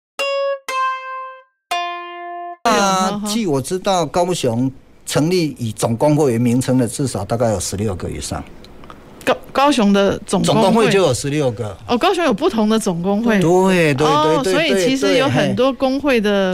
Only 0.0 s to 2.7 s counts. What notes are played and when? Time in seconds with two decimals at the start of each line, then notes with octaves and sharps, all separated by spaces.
0.19 C#5
0.68 C5
1.71 F4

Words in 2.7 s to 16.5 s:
那据我知道，高雄成立以总工会为名称的至少大概有十六个以上。高高雄的总总工会就有十六个。哦，高雄有不同的总工会。对对对对。所以其实有很多工会的。